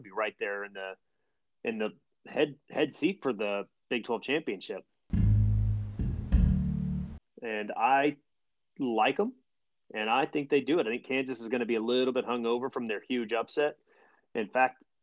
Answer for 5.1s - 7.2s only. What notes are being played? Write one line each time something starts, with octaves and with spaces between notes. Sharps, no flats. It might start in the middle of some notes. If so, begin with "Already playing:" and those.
G#1 G#2
E1
D2 F#3